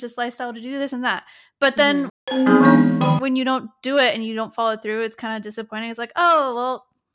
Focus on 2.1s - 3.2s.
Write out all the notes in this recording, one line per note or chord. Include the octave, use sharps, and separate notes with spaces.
C4 C5
F#3 B3 C4 D#4 G#4
E3 G#3 B3 D4 C#5
D#3 F3 G5 B5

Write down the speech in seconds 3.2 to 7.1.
when you don't do it and you don't follow through it's kind of disappointing. It's like, "Oh, well,